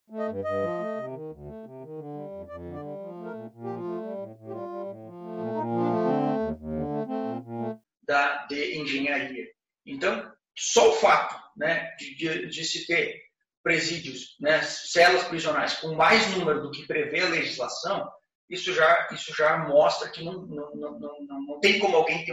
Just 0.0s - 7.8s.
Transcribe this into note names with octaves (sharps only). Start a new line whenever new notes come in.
A3
D#5
G2
G2 D#5
F3
A3
C3
D#3
D2
A3
C3
D#3
D3
G3
F2
F2 D5
D3
D5
G3
F3
A3
A#4
A#2
A#2
F3 G4
F4
A3
G3
A2
A2
G4
G3 F4
G3
A2
F3
A3
A#2
A#2 D#4
F3
D4
A3
D3 C4
A3
D#2
D#2
D3
A3
A3 C4
A#2
A#2
A3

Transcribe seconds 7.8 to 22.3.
da, de engenharia. Então, só o fato né, de, de, de se ter presídios, né, celas prisionais com mais número do que prevê a legislação, isso já, isso já mostra que não, não, não, não, não tem como alguém ter